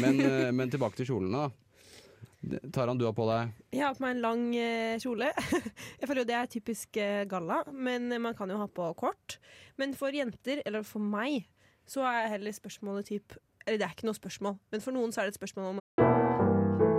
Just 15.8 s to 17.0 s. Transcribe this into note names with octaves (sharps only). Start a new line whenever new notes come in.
E1 E2 E3 A#3 E4
G2 E3 A#3
E3 A3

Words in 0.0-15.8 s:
Men, eh, men tilbake til kjolene, da. Taran, du har på deg Jeg har på meg en lang eh, kjole. Jeg føler jo det er typisk eh, galla, men man kan jo ha på kort. Men for jenter, eller for meg, så er heller spørsmålet typ Eller det er ikke noe spørsmål, men for noen så er det et spørsmål om